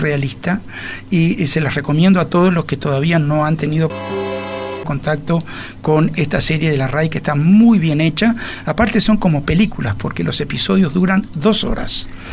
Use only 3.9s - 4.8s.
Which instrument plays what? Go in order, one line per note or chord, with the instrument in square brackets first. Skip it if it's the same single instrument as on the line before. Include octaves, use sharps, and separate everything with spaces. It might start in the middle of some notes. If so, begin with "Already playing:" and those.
Already playing: [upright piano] G2 [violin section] C#4 E4 G#4 C5
[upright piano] G2